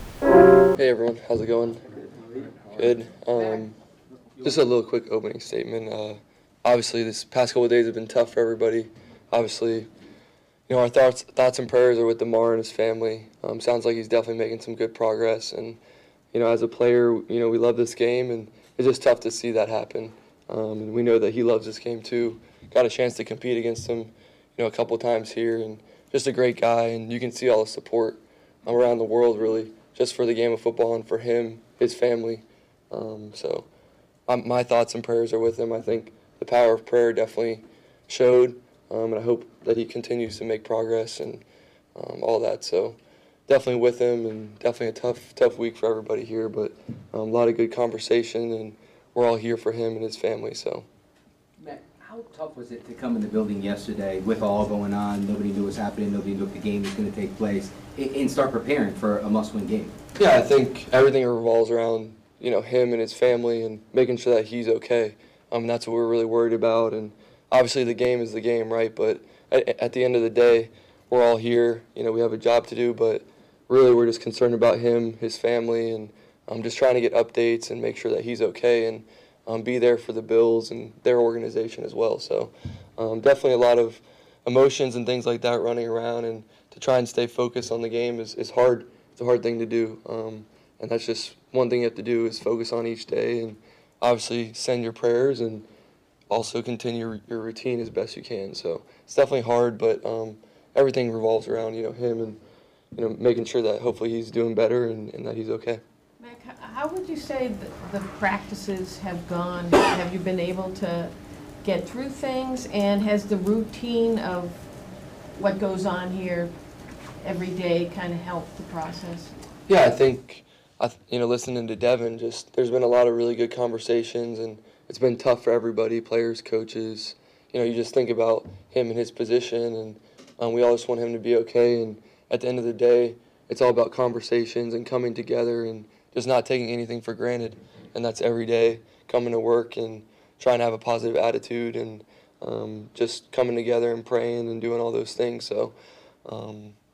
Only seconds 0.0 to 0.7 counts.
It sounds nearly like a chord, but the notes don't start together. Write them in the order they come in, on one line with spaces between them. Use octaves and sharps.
C#4 E4 C3 F#3 F4